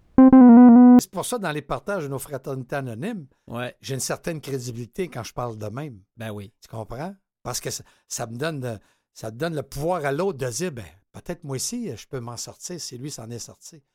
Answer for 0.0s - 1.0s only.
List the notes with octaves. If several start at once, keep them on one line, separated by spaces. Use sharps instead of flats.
C4
C4
B3
A#3
B3
A#3
B3